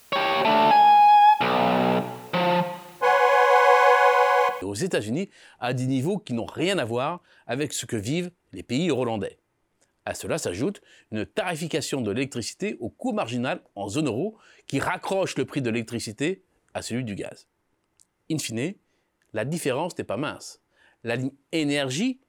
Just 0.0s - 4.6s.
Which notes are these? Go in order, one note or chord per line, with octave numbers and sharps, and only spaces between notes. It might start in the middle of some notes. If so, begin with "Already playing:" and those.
G4 C#5
A3 D4
G#5
B1
F3
B4 C#5 F#5 G#5 C6